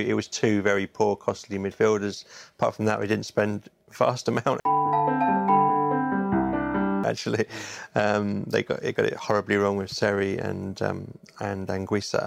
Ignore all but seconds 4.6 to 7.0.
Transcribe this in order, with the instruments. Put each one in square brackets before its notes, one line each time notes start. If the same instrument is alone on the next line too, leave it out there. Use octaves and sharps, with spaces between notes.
[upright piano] D3 [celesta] G5 B5
[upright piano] D3
[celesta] F5 A5
[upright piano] C4
[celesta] F5 A5
[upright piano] G3
[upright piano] D3 [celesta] G5 B5
[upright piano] D3
C4
G3
C2
D4
G3